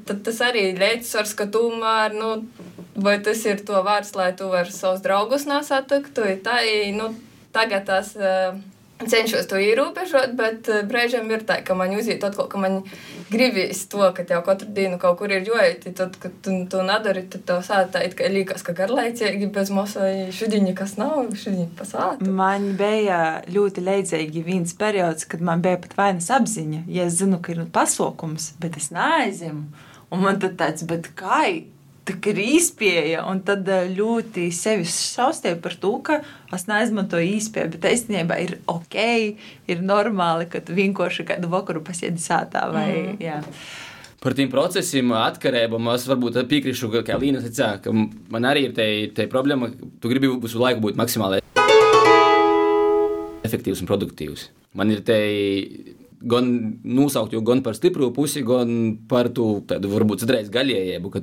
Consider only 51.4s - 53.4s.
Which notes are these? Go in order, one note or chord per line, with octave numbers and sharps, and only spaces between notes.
G#4 B4
A4 C#5
G#4 B4
F#4 A4
E4 G#4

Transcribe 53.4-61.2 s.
efektīvs un produktīvs. Man ir te gan nosaukt, gan par stipru pusi, gan par to tādu varbūt citreiz gaļējību, ka